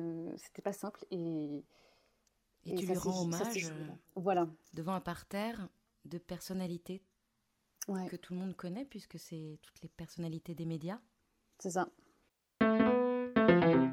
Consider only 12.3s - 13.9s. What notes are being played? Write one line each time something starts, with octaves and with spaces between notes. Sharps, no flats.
A3
A3
B3
A3
F3
E3
C3